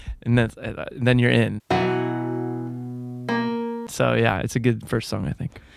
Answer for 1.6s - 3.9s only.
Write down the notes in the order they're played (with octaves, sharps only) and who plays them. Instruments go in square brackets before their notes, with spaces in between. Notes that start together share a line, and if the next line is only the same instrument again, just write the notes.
[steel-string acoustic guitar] B2 F#5 [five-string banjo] E3 F#3 F#4
[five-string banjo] A#3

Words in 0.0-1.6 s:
and then and then you're in.